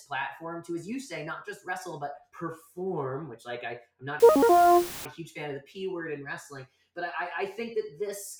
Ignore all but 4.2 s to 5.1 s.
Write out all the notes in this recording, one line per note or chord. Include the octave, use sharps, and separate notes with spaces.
A#4
D#5
C#4
A#4
F4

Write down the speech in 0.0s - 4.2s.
platform to, as you say, not just wrestle but perform, which like I, I'm not